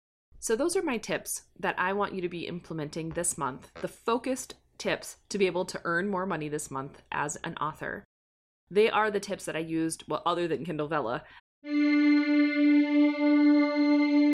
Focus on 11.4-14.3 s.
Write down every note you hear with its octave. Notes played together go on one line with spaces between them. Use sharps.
D4 C7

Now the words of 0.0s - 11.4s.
So, those are my tips that I want you to be implementing this month the focused tips to be able to earn more money this month as an author. They are the tips that I used, well, other than Kindle Vella,